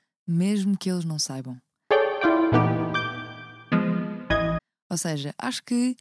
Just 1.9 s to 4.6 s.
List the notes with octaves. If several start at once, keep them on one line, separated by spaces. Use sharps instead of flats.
G#4 A4 C#5 D5 G5
E4 F4 D5 G5
A#2 E3 A3 B3 D#4 G4
D6 G6
F3 G#3 B3
A1 E3 D#5 G#6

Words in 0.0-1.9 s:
mesmo que eles não saibam.